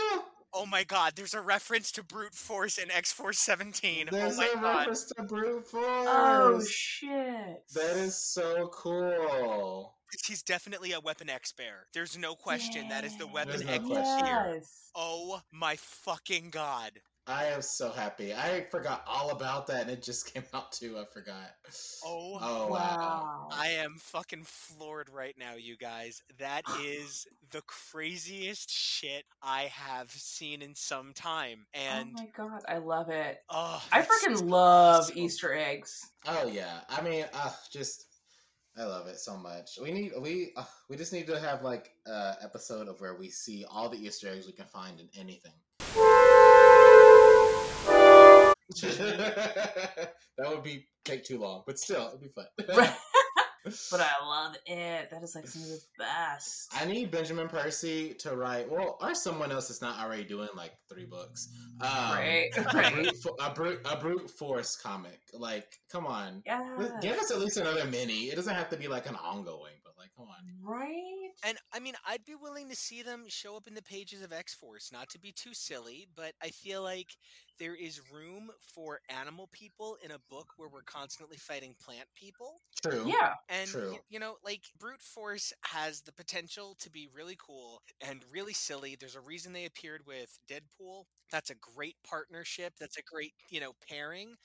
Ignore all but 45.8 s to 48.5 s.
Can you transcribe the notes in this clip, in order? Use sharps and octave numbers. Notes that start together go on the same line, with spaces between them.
A4 B4 C5
D#4 F4 G4 G#4 B4 D5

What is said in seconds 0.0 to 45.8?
Oh my god, there's a reference to brute force in X Force 17. There's oh my a god. reference to brute oh, force. Oh shit! that is so cool. He's definitely a Weapon X bear. There's no question that is the Weapon There's no X question. here. Yes. Oh my fucking god. I am so happy. I forgot all about that, and it just came out too. I forgot. Oh, Oh wow. I am fucking floored right now, you guys. That is the craziest shit I have seen in some time. And oh my god, I love it. oh, I freaking so- love so- Easter eggs. Oh yeah. I mean, uh, just I love it so much. We need we uh, we just need to have like a episode of where we see all the Easter eggs we can find in anything.